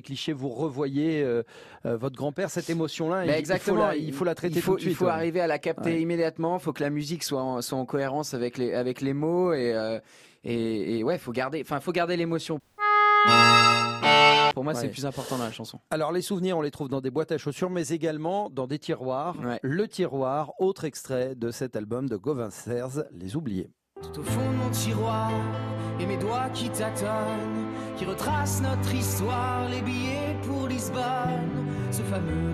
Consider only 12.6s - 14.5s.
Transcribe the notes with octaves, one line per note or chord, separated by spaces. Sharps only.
G#4
A#2 A#5 E6
D3 A3 F#5